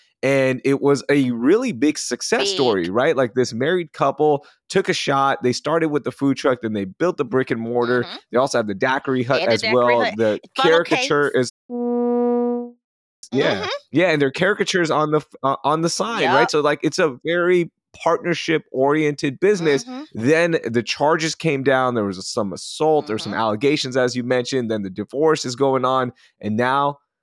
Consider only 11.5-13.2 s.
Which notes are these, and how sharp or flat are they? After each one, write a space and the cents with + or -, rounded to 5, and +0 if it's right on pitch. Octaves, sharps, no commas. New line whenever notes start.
B3 -40